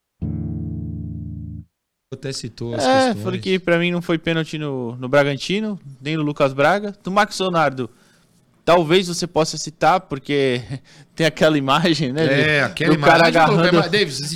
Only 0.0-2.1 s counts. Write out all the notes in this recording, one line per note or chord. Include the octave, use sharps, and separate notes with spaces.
E2 A2 D3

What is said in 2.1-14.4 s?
até citou as é, questões. falei que pra mim não foi pênalti no, no Bragantino, nem no Lucas Braga. Do Max Leonardo, talvez você possa citar, porque tem aquela imagem, né? É, aquela imagem. cara agarrando... Davis, se